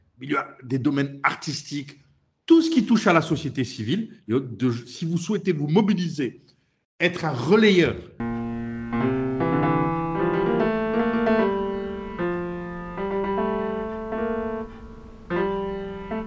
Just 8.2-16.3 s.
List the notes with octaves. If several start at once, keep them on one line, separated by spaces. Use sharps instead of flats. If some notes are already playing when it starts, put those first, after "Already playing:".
Already playing: A#2
A#2
C3
E3
D3
E3
G3
F3
G3
A#3
A3
A#3
A3
A#3
A3
G3
F3
G3
G3
G3
A3
A3
A#3
F3
G3
A3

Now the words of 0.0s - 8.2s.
milieu des domaines artistiques, tout ce qui touche à la société civile. si vous souhaitez vous mobiliser, être un relayeur